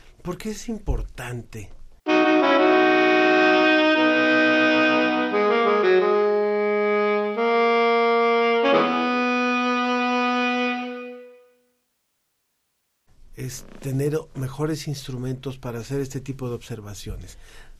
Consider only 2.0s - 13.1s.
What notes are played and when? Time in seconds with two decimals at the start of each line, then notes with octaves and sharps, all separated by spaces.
2.08 D#4 F#4
2.24 D#4 F#4
2.41 C#4 E4
2.59 D#4 F#4
3.96 B3 D#4
5.32 G#3
5.48 A#3
5.65 G#3
5.83 F#3
6.01 G#3
7.37 A#3
8.64 C#4
8.73 E3 G#3 B3